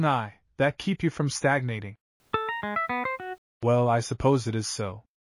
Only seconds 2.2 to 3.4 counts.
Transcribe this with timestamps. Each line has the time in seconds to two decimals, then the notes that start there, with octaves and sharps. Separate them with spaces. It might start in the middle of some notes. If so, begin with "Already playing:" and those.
2.34 A4
2.49 A#5
2.63 G#3
2.76 E5
2.89 B3
3.05 C5
3.20 F#4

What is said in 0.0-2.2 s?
I, that keep you from stagnating.